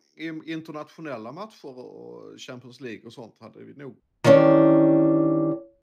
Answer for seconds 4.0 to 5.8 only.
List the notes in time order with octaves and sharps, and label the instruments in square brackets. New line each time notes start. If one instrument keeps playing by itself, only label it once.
[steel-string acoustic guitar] D#3 E3 G3 C#4 D4